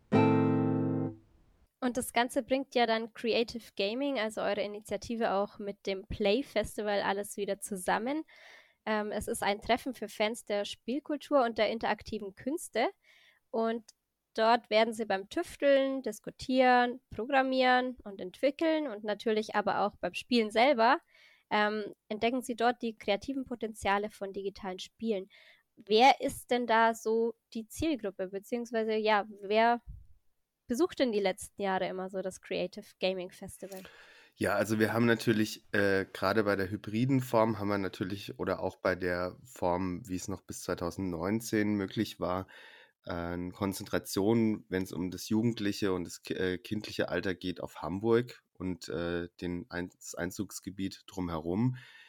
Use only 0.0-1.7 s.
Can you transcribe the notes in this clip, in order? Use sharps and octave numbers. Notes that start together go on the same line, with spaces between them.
A2 D#3 C4 A4 G5 A5